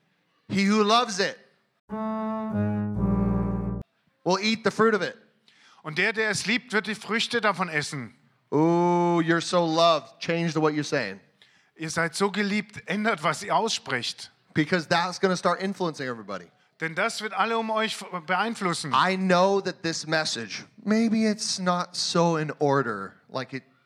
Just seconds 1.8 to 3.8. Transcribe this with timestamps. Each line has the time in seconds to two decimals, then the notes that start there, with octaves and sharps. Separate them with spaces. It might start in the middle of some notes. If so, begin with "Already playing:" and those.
1.91 A3
2.50 G#2 G#3
2.95 A#1 G3